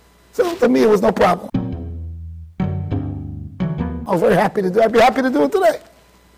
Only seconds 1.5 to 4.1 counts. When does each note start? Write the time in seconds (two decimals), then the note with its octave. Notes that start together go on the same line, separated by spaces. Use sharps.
1.54 A#2 F#3 C4
1.72 E2
2.60 F#2 D3 F#3
2.91 D2 G2 C4 D4
3.60 D3 E3 F#3
3.78 D#2 F3 A#3 B3